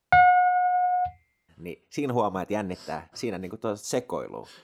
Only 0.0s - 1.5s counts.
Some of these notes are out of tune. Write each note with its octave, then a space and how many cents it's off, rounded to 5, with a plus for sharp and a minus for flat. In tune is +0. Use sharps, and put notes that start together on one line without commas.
F#5 -40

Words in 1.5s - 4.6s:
Niin siinä huomaa, että jännittää. Siinä niin kuin sekoiluu.